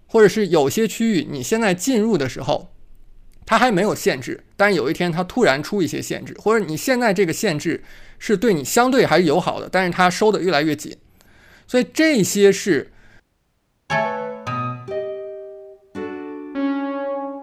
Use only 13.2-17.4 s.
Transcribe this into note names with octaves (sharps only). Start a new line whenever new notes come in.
A3 A4 C#5 G#5
B4
B2 D#6
G4 D#5
D4 F#4 A4
C#4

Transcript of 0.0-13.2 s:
或者是有些区域你现在进入的时候，它还没有限制，但是有一天它突然出一些限制，或者你现在这个限制是对你相对还是友好的，但是它收的越来越紧，所以这些是